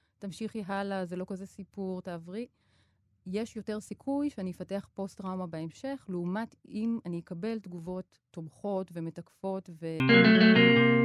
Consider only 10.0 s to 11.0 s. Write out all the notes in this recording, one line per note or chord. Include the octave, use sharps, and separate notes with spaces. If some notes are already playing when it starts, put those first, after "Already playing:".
Already playing: C3
F#3 A#3
A3
F#3
A3
C3 A#3
C3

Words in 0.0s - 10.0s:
תמשיכי הלאה, זה לא כזה סיפור, תעברי. יש יותר סיכוי שאני אפתח פוסט-טראומה בהמשך, לעומת אם אני אקבל תגובות תומכות ומתקפות